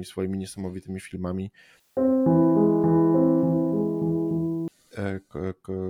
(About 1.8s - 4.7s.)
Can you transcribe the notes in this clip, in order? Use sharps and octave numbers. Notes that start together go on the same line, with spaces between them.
C4
E3
G#3
E3
C4
E3
G#3
E3
E3